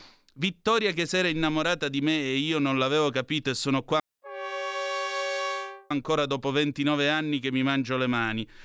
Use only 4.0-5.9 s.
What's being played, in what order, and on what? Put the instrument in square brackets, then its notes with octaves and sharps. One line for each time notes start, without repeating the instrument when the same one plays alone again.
[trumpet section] G4 C#5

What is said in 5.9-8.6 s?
ancora dopo 29 anni che mi mangio le mani.